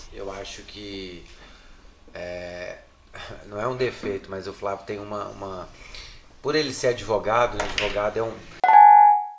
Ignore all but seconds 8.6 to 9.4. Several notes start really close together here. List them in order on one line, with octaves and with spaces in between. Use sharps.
F#5 A5 G#5